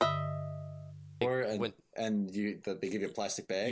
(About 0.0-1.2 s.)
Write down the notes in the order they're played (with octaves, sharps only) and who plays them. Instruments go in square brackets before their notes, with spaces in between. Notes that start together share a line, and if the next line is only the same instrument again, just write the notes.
[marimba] G2 D3 [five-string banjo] D#5 E5